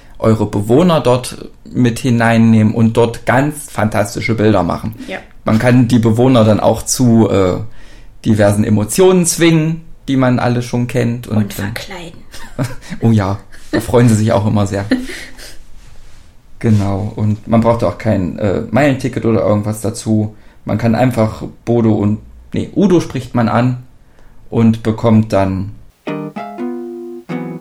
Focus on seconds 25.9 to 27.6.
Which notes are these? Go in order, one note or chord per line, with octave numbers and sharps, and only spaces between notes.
D#3 G3 D4 A4 A#4 D#5
G#3 E5 F5
B3 F4
E2 G#2 E3 F#3 B3 C4